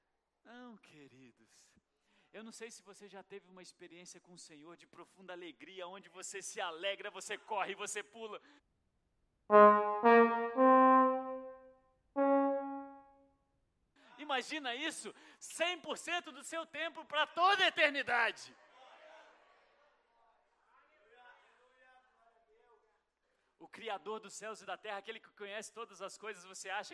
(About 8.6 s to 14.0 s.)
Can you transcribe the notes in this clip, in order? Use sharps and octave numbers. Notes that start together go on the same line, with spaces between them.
G#3
A#3
C4
C#4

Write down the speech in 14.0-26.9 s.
Imagina isso, 100% do seu tempo para toda a eternidade. O Criador dos céus e da terra, aquele que conhece todas as coisas, você acha